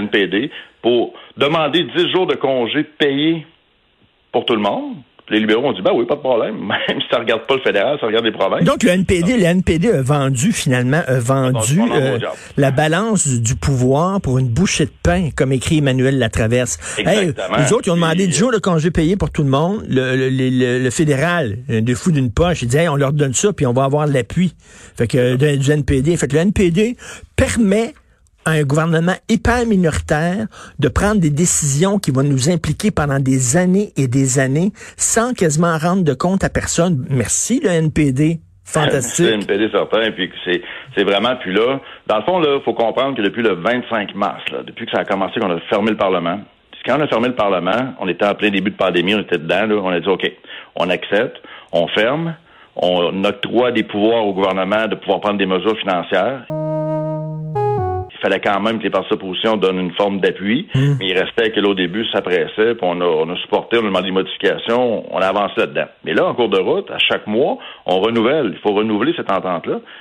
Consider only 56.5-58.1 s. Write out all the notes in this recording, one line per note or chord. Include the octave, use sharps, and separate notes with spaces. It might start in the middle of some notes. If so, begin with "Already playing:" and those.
Already playing: D#3 D#4
B2 G#4
F#2 F#4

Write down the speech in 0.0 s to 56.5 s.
NPD, pour demander 10 jours de congé payés pour tout le monde les libéraux ont dit, ben oui, pas de problème. Même si ça regarde pas le fédéral, ça regarde les provinces. Donc, le NPD, le NPD a vendu, finalement, a vendu euh, la balance du pouvoir pour une bouchée de pain, comme écrit Emmanuel Latraverse. Exactement. les autres, ils ont demandé 10 jours de congé payé pour tout le monde. Le, le, le, fédéral, de fou d'une poche, il dit, on leur donne ça, puis on va avoir de l'appui. Fait que, du NPD. Fait que le NPD permet un gouvernement hyper minoritaire de prendre des décisions qui vont nous impliquer pendant des années et des années sans quasiment rendre de compte à personne. Merci le NPD. Fantastique. Le NPD certain, puis c'est c'est vraiment puis là, dans le fond là, faut comprendre que depuis le 25 mars, là, depuis que ça a commencé qu'on a fermé le Parlement, quand on a fermé le Parlement, on était en plein début de pandémie, on était dedans, là, on a dit OK, on accepte, on ferme, on octroie des pouvoirs au gouvernement de pouvoir prendre des mesures financières.